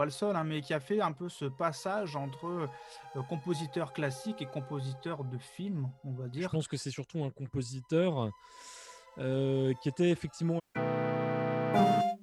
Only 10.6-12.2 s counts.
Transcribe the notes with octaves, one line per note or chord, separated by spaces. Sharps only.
B2 D#3 A3 B4 E5 G5
G3 G#3 F5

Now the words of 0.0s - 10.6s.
le seul, hein, mais qui a fait un peu ce passage entre euh, compositeur classique et compositeur de film, on va Je dire. pense que c'est surtout un compositeur euh, qui était effectivement